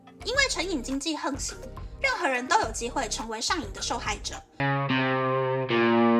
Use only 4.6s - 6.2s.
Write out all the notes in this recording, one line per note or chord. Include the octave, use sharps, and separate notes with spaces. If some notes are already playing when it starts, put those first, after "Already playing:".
Already playing: C#3
C3
A#2